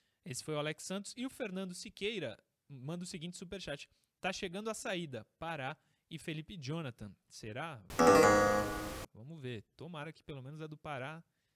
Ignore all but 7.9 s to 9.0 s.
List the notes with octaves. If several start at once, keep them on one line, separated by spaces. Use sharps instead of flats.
E2
G2
D#3
G#2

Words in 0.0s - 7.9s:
Esse foi o Alex Santos e o Fernando Siqueira manda o seguinte superchat: Tá chegando a saída, Pará e Felipe Jonathan. Será?